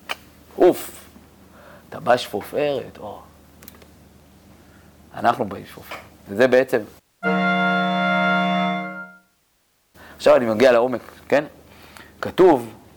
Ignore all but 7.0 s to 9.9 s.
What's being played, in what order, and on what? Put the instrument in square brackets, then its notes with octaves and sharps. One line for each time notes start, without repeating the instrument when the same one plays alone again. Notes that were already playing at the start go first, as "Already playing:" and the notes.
[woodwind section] D#3 F#3 F5 F6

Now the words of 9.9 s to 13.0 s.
עכשיו אני מגיע לעומק, כן? כתוב,